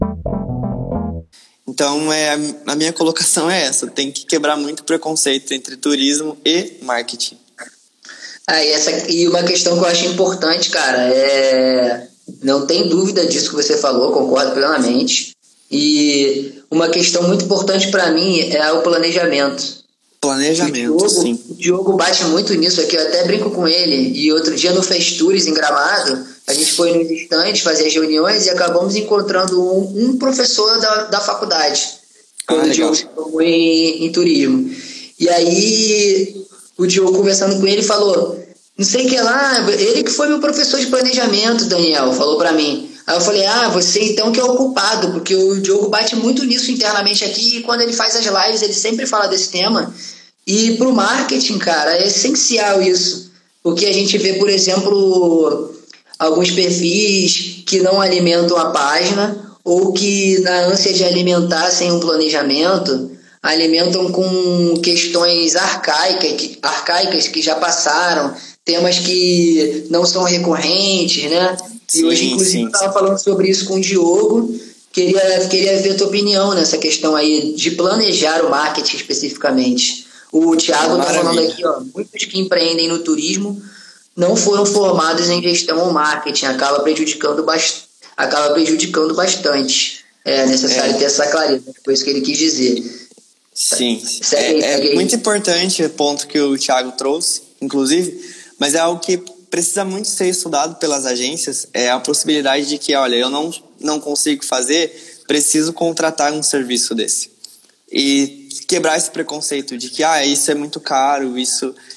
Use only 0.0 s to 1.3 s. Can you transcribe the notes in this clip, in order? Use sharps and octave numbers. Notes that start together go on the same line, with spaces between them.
E2 G3 A3
F1
G3 A3
B2
G3 A3
F1
E2 G#3 A#3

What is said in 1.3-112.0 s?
Então, é, a minha colocação é essa: tem que quebrar muito preconceito entre turismo e marketing. Ah, e, essa, e uma questão que eu acho importante, cara, é. Não tem dúvida disso que você falou, concordo plenamente. E uma questão muito importante para mim é o planejamento. Planejamento, o Diogo, sim. O Diogo bate muito nisso aqui, eu até brinco com ele. E outro dia no Festures, em Gramado, a gente foi nos estandes fazer as reuniões e acabamos encontrando um, um professor da, da faculdade. Quando ah, o Diogo se em, em turismo. E aí o Diogo conversando com ele falou, não sei o que lá, ele que foi meu professor de planejamento, Daniel, falou para mim. Aí eu falei, ah, você então que é o culpado, porque o Diogo bate muito nisso internamente aqui e quando ele faz as lives ele sempre fala desse tema. E pro marketing, cara, é essencial isso. Porque a gente vê, por exemplo, alguns perfis que não alimentam a página ou que na ânsia de alimentar sem um planejamento, alimentam com questões arcaicas, arcaicas que já passaram, temas que não são recorrentes, né? Sim, e hoje, inclusive, estava falando sobre isso com o Diogo. Queria, queria ver a tua opinião nessa questão aí de planejar o marketing especificamente. O Thiago está falando aqui, ó, muitos que empreendem no turismo não foram formados em gestão ou marketing, acaba prejudicando, bast acaba prejudicando bastante. É necessário é. ter essa clareza, foi isso que ele quis dizer. Sim, segue, é, segue é muito importante o ponto que o Thiago trouxe, inclusive, mas é algo que precisa muito ser estudado pelas agências, é a possibilidade de que, olha, eu não, não consigo fazer, preciso contratar um serviço desse. E quebrar esse preconceito de que, ah, isso é muito caro, isso